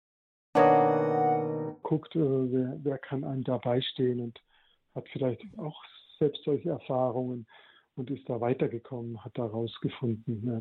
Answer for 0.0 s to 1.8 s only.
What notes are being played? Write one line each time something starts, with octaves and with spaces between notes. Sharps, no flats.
B2 D#3 A#3 D4 C#5 D#5 F#5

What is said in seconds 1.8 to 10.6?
guckt, äh, wer, wer kann einem da beistehen und hat vielleicht auch selbst solche Erfahrungen und ist da weitergekommen, hat da rausgefunden. Ja,